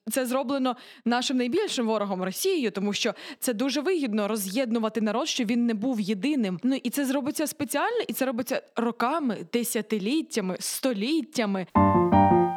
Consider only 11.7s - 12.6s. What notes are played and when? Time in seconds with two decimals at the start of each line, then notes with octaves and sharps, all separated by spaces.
11.75 G2 A5 C6
11.94 F3
12.12 G2 G5 A#5
12.31 F3